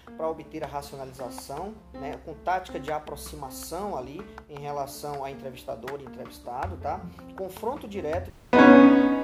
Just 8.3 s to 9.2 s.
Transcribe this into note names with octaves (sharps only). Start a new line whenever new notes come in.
B3 C#4 D#4